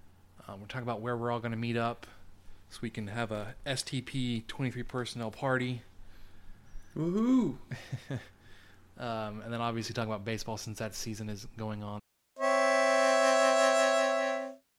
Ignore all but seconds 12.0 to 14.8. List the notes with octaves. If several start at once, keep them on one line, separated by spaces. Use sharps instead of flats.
C4 C#5 E5